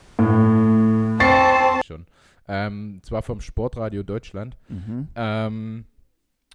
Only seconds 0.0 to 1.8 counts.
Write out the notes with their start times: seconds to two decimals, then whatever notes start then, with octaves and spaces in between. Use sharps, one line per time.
0.19 A2
1.20 C4 A5 C#6 A6 C7